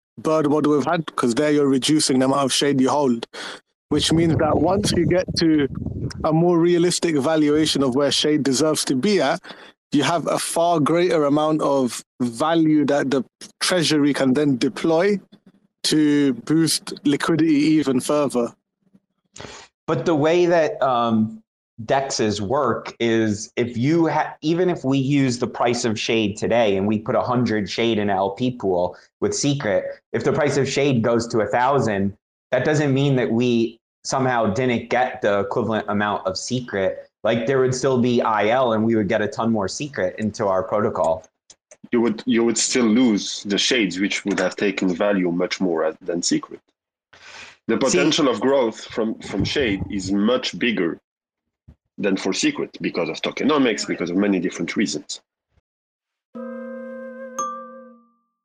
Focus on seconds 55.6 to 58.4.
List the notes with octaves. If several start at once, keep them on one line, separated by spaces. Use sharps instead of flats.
A#3 B4 C5 D#6
D6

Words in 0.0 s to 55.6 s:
bird model we've had because there you're reducing the amount of shade you hold, which means that once you get to a more realistic valuation of where shade deserves to be at, you have a far greater amount of value that the treasury can then deploy to boost liquidity even further. But the way that um, dexes work is if you have even if we use the price of shade today and we put a hundred shade in an LP pool with secret, if the price of shade goes to a thousand, that doesn't mean that we somehow didn't get the equivalent amount of secret. Like there would still be IL and we would get a ton more secret into our protocol. You would you would still lose the shades, which would have taken value much more than secret. The potential See, of growth from, from shade is much bigger than for secret because of tokenomics, because of many different reasons.